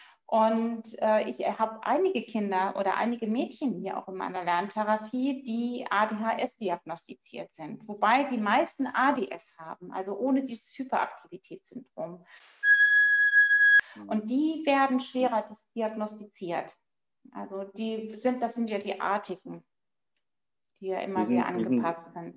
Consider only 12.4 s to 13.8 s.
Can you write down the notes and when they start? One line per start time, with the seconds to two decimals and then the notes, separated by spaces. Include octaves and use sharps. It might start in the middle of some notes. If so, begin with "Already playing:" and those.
12.63 G#6
12.78 G#6
13.59 G#6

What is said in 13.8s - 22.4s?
Mhm. Und die werden schwerer diagnostiziert. Also die sind, das sind ja die Artigen, die ja immer diesen, sehr angepasst diesen, sind.